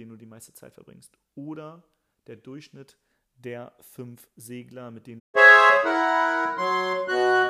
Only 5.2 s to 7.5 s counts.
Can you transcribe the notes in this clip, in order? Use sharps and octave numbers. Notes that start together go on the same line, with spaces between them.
G#4 C5 C#5 E5
E4 A#4 F#5
F#3 C6
B2 F#4 F#6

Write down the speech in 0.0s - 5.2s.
denen du die meiste Zeit verbringst. Oder der Durchschnitt der fünf Segler, mit denen